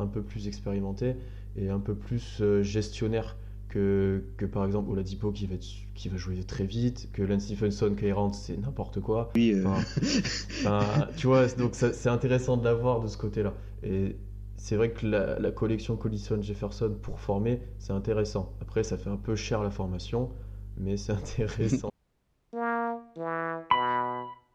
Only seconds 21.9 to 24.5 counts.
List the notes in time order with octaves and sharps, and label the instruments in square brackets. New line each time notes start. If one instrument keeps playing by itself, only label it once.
[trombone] A#3
E3
[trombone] B2 [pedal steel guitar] B5